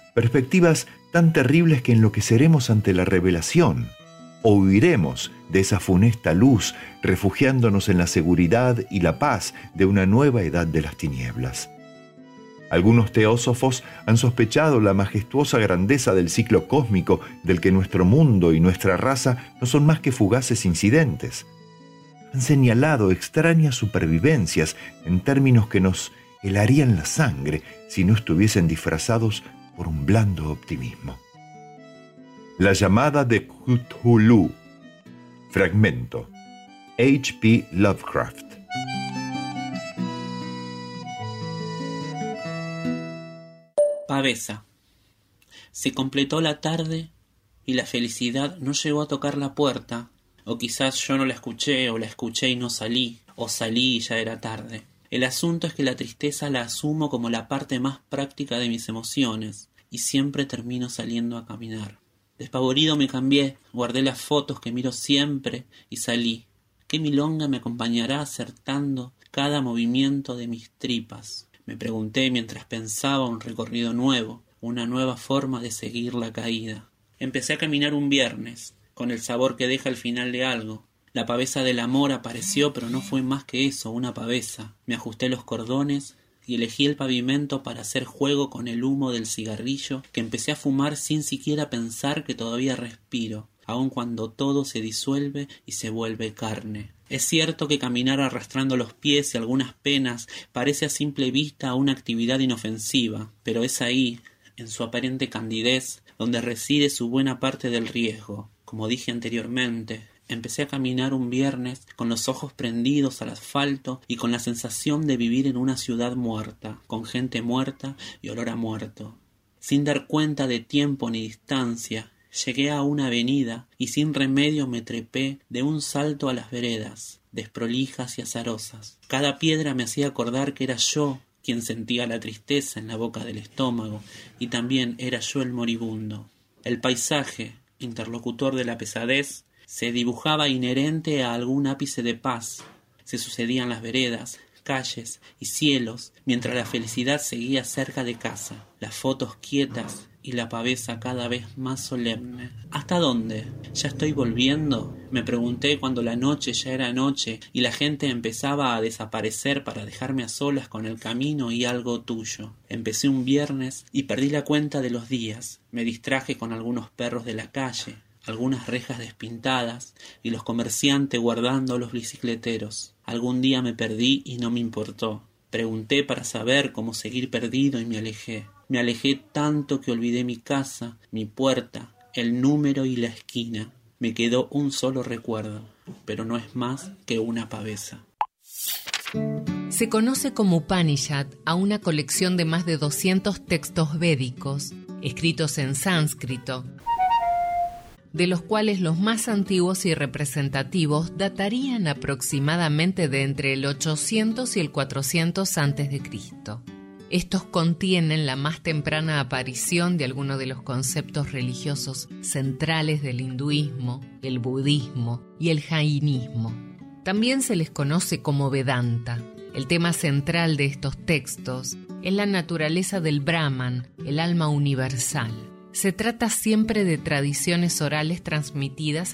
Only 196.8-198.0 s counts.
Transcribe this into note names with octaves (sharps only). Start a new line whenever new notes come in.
A#5
F#5
A#5
F5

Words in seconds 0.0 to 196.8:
perspectivas tan terribles que enloqueceremos ante la revelación, o huiremos de esa funesta luz, refugiándonos en la seguridad y la paz de una nueva edad de las tinieblas. Algunos teósofos han sospechado la majestuosa grandeza del ciclo cósmico del que nuestro mundo y nuestra raza no son más que fugaces incidentes. Han señalado extrañas supervivencias en términos que nos helarían la sangre si no estuviesen disfrazados por un blando optimismo. La llamada de Cthulhu. Fragmento. H.P. Lovecraft. Pavesa. Se completó la tarde y la felicidad no llegó a tocar la puerta, o quizás yo no la escuché, o la escuché y no salí, o salí y ya era tarde. El asunto es que la tristeza la asumo como la parte más práctica de mis emociones, y siempre termino saliendo a caminar. Despavorido me cambié, guardé las fotos que miro siempre y salí. ¿Qué milonga me acompañará acertando cada movimiento de mis tripas? Me pregunté mientras pensaba un recorrido nuevo, una nueva forma de seguir la caída. Empecé a caminar un viernes, con el sabor que deja el final de algo. La pavesa del amor apareció, pero no fue más que eso, una pavesa. Me ajusté los cordones, y elegí el pavimento para hacer juego con el humo del cigarrillo que empecé a fumar sin siquiera pensar que todavía respiro, aun cuando todo se disuelve y se vuelve carne. Es cierto que caminar arrastrando los pies y algunas penas parece a simple vista una actividad inofensiva, pero es ahí, en su aparente candidez, donde reside su buena parte del riesgo. Como dije anteriormente, Empecé a caminar un viernes con los ojos prendidos al asfalto y con la sensación de vivir en una ciudad muerta, con gente muerta y olor a muerto. Sin dar cuenta de tiempo ni distancia, llegué a una avenida y sin remedio me trepé de un salto a las veredas, desprolijas y azarosas. Cada piedra me hacía acordar que era yo quien sentía la tristeza en la boca del estómago y también era yo el moribundo. El paisaje, interlocutor de la pesadez, se dibujaba inherente a algún ápice de paz. Se sucedían las veredas, calles y cielos, mientras la felicidad seguía cerca de casa, las fotos quietas y la pavesa cada vez más solemne. ¿Hasta dónde? ¿Ya estoy volviendo? Me pregunté cuando la noche ya era noche y la gente empezaba a desaparecer para dejarme a solas con el camino y algo tuyo. Empecé un viernes y perdí la cuenta de los días. Me distraje con algunos perros de la calle, algunas rejas despintadas y los comerciantes guardando los bicicleteros. Algún día me perdí y no me importó. Pregunté para saber cómo seguir perdido y me alejé. Me alejé tanto que olvidé mi casa, mi puerta, el número y la esquina. Me quedó un solo recuerdo, pero no es más que una pavesa. Se conoce como Upanishad a una colección de más de 200 textos védicos, escritos en sánscrito,